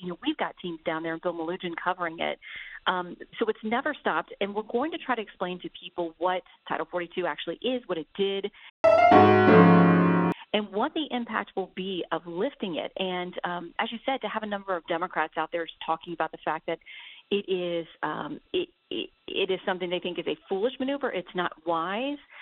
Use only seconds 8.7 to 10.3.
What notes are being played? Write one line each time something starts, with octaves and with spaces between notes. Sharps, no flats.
E5
F5
G#2 F#4 F#5
F3 A3 C#4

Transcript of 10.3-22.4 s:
and what the impact will be of lifting it. And um, as you said, to have a number of Democrats out there talking about the fact that it is um, it, it, is something they think is a foolish maneuver. It's not wise.